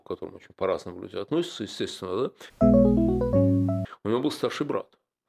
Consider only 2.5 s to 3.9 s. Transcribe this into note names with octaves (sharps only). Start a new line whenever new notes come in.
B1 B2 G#3 B3 E5
C#5
G#4
E4
F#4
B4
G#2 F#3 C#4 C#5
E5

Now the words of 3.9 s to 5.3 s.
у него был старший брат.